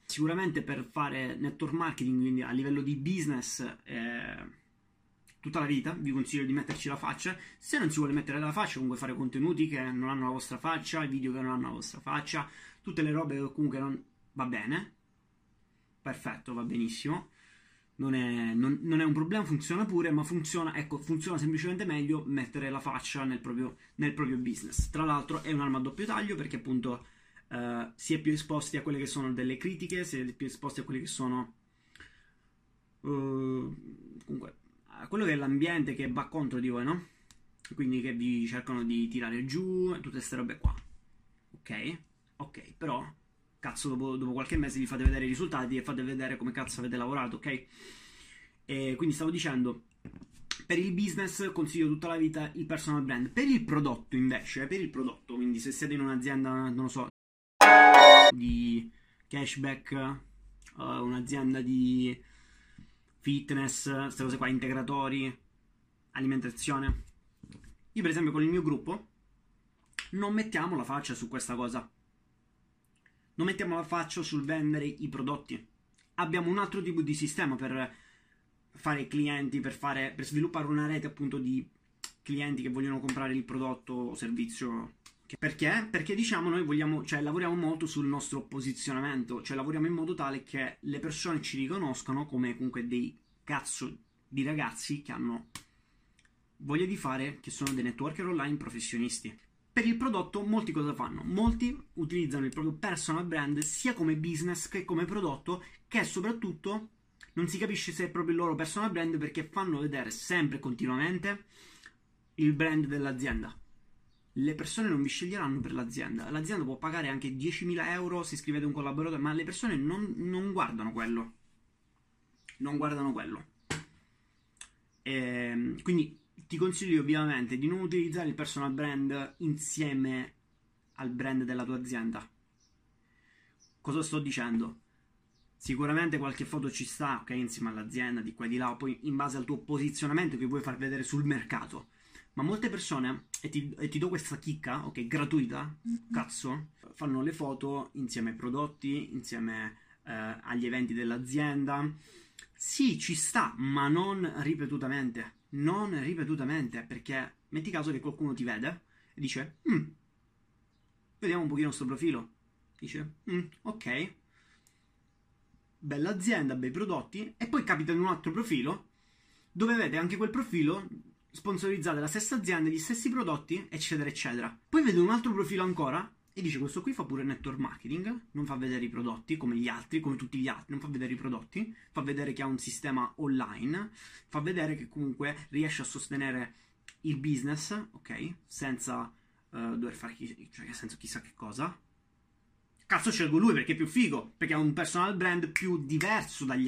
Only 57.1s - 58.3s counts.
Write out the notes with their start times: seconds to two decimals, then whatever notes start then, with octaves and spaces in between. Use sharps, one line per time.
57.61 D3 G#3 F#5 G#5
57.94 C#3 F#4 C5 D5 G#5 A#6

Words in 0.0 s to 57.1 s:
Sicuramente per fare network marketing, quindi a livello di business, eh, tutta la vita, vi consiglio di metterci la faccia. Se non si vuole mettere la faccia, comunque fare contenuti che non hanno la vostra faccia, video che non hanno la vostra faccia, tutte le robe che comunque non va bene. Perfetto, va benissimo. Non è, non, non è, un problema, funziona pure, ma funziona, ecco, funziona semplicemente meglio mettere la faccia nel proprio, nel proprio business. Tra l'altro è un'arma a doppio taglio perché appunto uh, si è più esposti a quelle che sono delle critiche, si è più esposti a quelle che sono... Uh, comunque quello che è l'ambiente che va contro di voi, no? Quindi che vi cercano di tirare giù tutte queste robe qua. Ok? Ok, però cazzo dopo, dopo, qualche mese vi fate vedere i risultati e fate vedere come cazzo avete lavorato, ok? E quindi stavo dicendo, per il business consiglio tutta la vita il personal brand. Per il prodotto invece, per il prodotto, quindi se siete in un'azienda, non lo so,